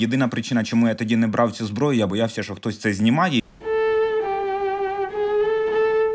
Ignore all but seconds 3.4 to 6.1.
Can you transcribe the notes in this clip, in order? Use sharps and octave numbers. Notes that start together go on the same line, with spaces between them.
A4
G4
G#4
A4
A4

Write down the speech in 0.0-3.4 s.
Єдина причина, чому я тоді не брав цю зброю, я боявся, що хтось це знімає,